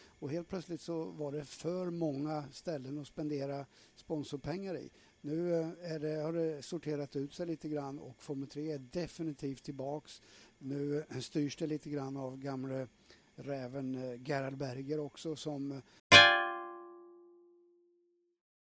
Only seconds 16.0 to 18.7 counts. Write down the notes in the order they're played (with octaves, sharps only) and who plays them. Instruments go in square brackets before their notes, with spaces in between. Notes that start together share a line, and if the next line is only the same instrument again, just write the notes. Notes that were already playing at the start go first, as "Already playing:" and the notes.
[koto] F4 D5 G5 G#5